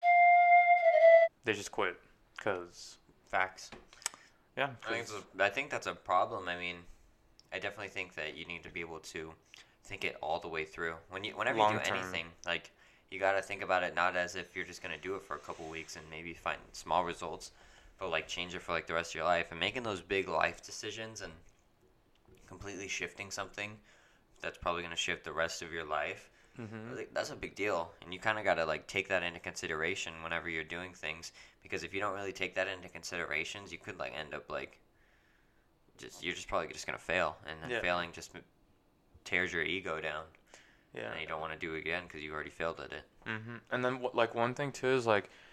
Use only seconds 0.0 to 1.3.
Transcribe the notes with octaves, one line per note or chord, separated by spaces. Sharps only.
F5
F5
E5
D#5
E5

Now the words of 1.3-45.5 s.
they just quit because Facts. Yeah I think, a- I think that's a problem. I mean, I definitely think that you need to be able to think it all the way through. When you, whenever you do term. anything, like you got to think about it not as if you're just gonna do it for a couple weeks and maybe find small results, but like change it for like the rest of your life and making those big life decisions and completely shifting something that's probably gonna shift the rest of your life. Mhm. Like, that's a big deal, and you kind of got to like take that into consideration whenever you're doing things. Because if you don't really take that into considerations, you could like end up like just you're just probably just gonna fail, and then Yeah. failing just tears your ego down, yeah and you don't want to do it again because you already failed at it. hmm And then, like, one thing too is like,